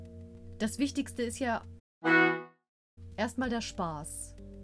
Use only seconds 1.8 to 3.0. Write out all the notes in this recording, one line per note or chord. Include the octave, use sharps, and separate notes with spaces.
E3 B3 F#4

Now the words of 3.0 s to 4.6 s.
erstmal der Spaß.